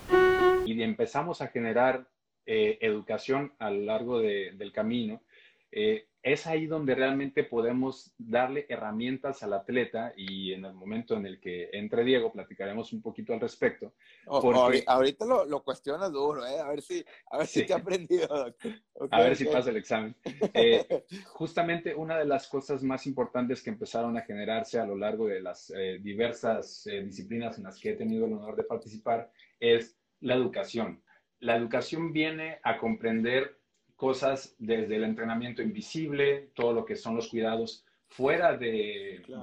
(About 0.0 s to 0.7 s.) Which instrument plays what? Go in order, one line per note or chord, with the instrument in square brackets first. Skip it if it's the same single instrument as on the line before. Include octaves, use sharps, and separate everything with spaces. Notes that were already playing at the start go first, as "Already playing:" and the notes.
[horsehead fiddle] F#4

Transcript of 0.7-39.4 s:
empezamos a generar eh, educación a lo largo de- del camino, eh, es ahí donde realmente podemos darle herramientas al atleta y en el momento en el que entre Diego platicaremos un poquito al respecto. Porque- ahori- ahorita lo, lo cuestionas duro, ¿eh? A ver si, a ver si te ha aprendido, doctor. Ok, A ver si pasa el examen. Eh, justamente una de las cosas más importantes que empezaron a generarse a lo largo de las eh, diversas disciplinas en las que he tenido el honor de participar es la educación. La educación viene a comprender cosas desde el entrenamiento invisible, todo lo que son los cuidados fuera de- Claro.